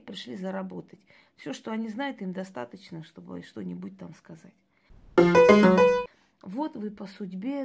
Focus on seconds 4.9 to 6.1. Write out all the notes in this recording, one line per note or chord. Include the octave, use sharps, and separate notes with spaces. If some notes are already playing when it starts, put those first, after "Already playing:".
F3
B4
G#3
F#3
B4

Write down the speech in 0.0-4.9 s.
пришли заработать. Все, что они знают, им достаточно, чтобы что-нибудь там сказать.